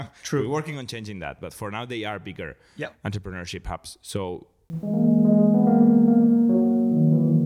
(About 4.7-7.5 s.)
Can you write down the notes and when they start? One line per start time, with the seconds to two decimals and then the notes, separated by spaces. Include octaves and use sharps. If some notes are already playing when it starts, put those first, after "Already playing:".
Already playing: E3
4.83 G#3
4.94 A#3
5.04 G#3
5.25 G#3
5.54 B3
5.67 A#3
6.08 A#3
6.49 F#3
6.91 D#3
7.12 E3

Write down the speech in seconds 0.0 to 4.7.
True. We're working on changing that, but for now they are bigger yep. entrepreneurship hubs. So